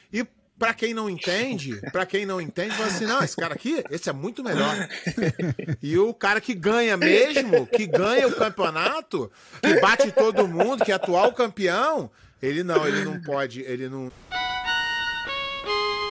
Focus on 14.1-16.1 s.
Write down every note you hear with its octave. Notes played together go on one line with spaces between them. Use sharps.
F#5 B5
A#5 F#6
C#5
G#4 C6